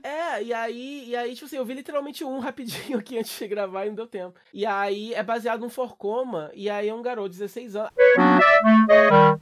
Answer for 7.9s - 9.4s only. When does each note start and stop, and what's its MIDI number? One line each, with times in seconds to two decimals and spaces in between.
7.99 8.13 71
7.99 8.13 73
8.16 8.39 54
8.16 8.39 58
8.16 8.39 59
8.16 8.39 61
8.16 8.39 62
8.16 8.39 66
8.39 8.55 74
8.39 8.55 76
8.63 8.80 57
8.89 9.05 57
8.89 9.05 68
8.89 9.05 73
8.89 9.05 75
9.09 9.29 51
9.09 9.29 55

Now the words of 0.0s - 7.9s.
É, e aí, e aí, tipo assim, eu vi literalmente um rapidinho aqui antes de gravar e não deu tempo. E aí é baseado num forcoma, e aí é um garoto de 16 anos.